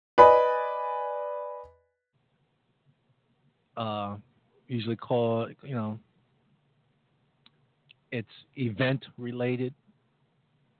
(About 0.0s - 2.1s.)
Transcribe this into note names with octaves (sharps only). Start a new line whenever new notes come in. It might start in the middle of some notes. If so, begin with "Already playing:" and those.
B4 D5 D#5 G#5 B5